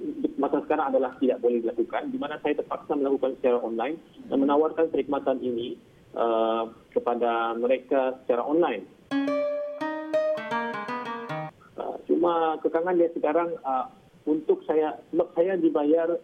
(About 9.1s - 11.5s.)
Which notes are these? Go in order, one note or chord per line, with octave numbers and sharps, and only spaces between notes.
C#4
D5
D#4
D#5
A3
A#3
G#3
B3
A#3
D#3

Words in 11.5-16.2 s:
Uh, cuma kekangan dia sekarang uh, untuk saya sebab saya dibayar